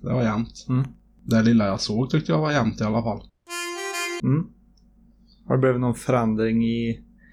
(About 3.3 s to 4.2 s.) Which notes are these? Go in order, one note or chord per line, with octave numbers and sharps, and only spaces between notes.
F4
G4
F4